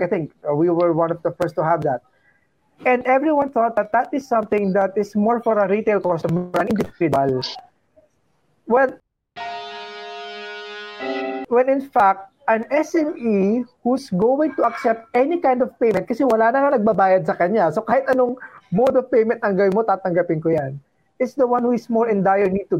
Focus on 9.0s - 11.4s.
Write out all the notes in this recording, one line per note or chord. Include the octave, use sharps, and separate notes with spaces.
G#3 F5 A#5
C4 C#4 G4 E5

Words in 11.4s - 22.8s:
when in fact, an SME who's going to accept any kind of payment kasi wala na nga nagbabayad sa kanya. So kahit anong mode of payment ang gawin mo, tatanggapin ko yan. It's the one who is more in dire need to